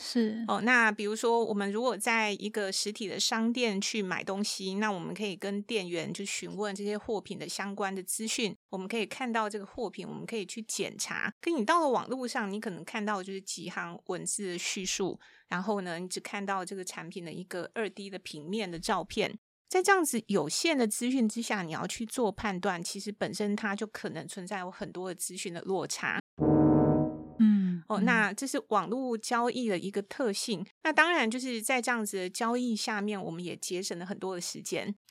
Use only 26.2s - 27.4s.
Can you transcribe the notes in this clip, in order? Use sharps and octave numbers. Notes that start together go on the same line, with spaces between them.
G#1 D#2 D3 B3 D#4